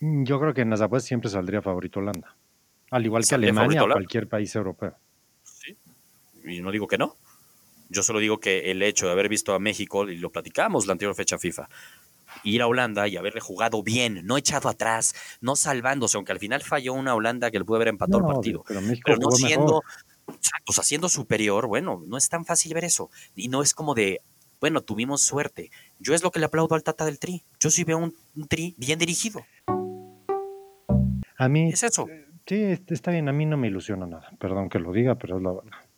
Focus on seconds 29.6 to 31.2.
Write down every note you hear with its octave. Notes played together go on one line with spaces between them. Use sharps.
A2 G3 D4 F#4 F#5
G4 G5
D2 C3 D#3 G3 A#3